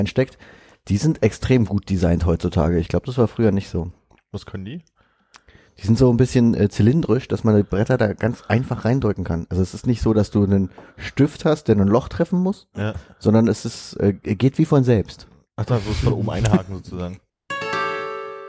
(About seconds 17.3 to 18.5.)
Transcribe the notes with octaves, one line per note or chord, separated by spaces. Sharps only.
C#5
A4
G4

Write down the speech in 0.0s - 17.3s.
reinsteckt, die sind extrem gut designt heutzutage. Ich glaube, das war früher nicht so. Was können die? Die sind so ein bisschen äh, zylindrisch, dass man die Bretter da ganz einfach reindrücken kann. Also es ist nicht so, dass du einen Stift hast, der ein Loch treffen muss, Ja. sondern es ist, äh, geht wie von selbst. Ach, da muss man oben einhaken sozusagen.